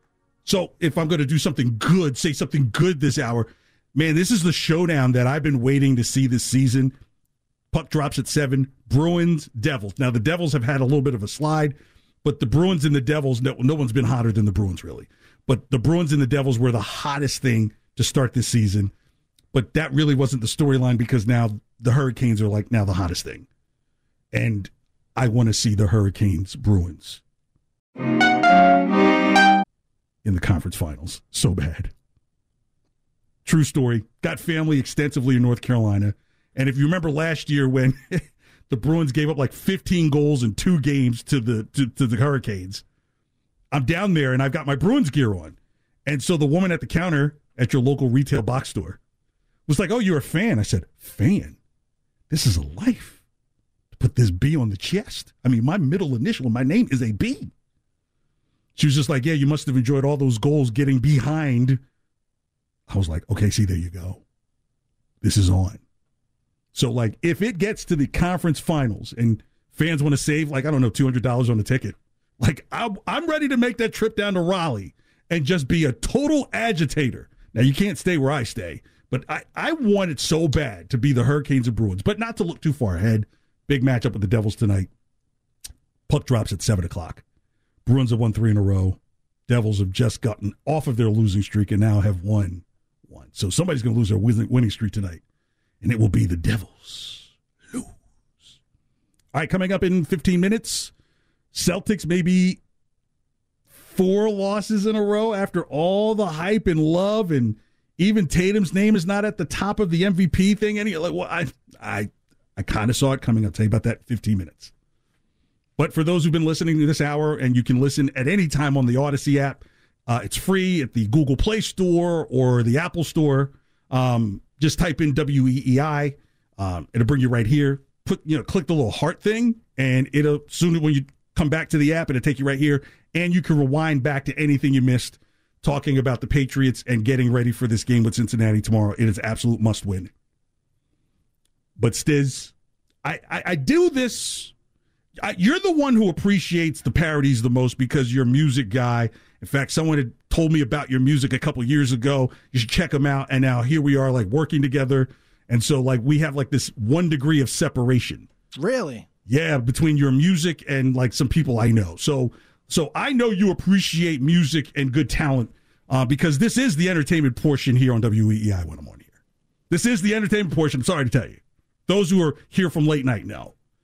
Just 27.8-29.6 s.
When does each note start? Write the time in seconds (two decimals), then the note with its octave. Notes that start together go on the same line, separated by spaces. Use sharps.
27.97 C3 F3 A#3 D#4
28.21 F#5
28.43 F#3 A3 C#4 F5
28.90 G3 C4 D#4 G4
29.36 G5